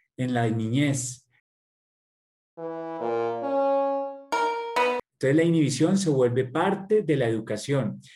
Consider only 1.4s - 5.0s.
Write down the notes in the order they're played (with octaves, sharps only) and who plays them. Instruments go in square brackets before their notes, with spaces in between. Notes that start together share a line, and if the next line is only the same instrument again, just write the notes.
[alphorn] E3
A#2
C#4
[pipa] A#4
B3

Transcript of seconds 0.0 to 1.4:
En la niñez,